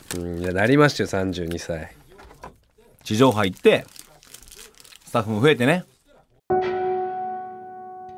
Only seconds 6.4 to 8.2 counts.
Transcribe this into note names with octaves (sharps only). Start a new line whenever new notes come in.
F#4